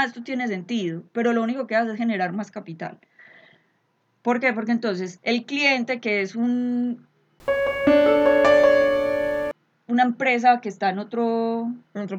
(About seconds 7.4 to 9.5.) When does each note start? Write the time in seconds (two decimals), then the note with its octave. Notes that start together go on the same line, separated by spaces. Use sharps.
7.48 C#5
7.67 C#5
7.87 D4
8.06 A4
8.26 C#5
8.45 D5
8.64 C#5